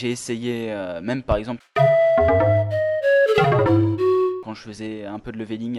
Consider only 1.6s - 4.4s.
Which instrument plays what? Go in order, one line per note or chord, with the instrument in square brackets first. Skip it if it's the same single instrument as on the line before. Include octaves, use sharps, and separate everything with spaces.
[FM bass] C#3 [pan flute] E5
[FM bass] E2
F#2
G#2
[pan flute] D#5
C#5
A4
[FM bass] D#3 [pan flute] G#4
[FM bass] C#3
B2
A2
[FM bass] G#2 [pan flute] E4
[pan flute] F#4